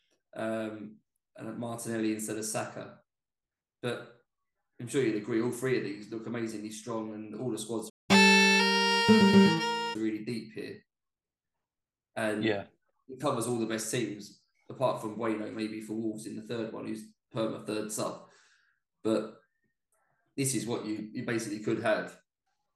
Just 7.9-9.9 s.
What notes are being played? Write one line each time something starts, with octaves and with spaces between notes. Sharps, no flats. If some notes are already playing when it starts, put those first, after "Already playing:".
G3 A4
A#4
A3
G3
G3
E3
A#4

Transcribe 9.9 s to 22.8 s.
are really deep here. And yeah, it covers all the best teams, apart from Bueno, maybe for Wolves in the third one, who's perma third sub. But this is what you you basically could have.